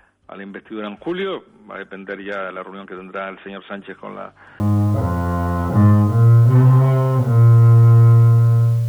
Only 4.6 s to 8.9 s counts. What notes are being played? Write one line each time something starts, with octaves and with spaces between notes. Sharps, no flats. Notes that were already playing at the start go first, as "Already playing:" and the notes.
Already playing: G#2
F2
G#2
A#2
C3
A#2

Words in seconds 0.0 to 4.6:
la investidura en julio, va a depender ya de la reunión que tendrá el señor Sánchez con la